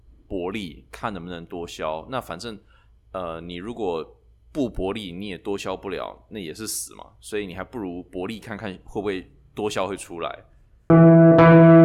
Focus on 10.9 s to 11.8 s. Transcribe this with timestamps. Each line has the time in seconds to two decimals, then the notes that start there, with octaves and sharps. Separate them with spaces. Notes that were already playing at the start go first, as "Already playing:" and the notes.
Already playing: E3
11.38 E3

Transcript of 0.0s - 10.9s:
薄利，看能不能多销。那反正呃，你如果不薄利，你也多销不了，那也是死嘛。所以你还不如薄利，看看会不会多销会出来。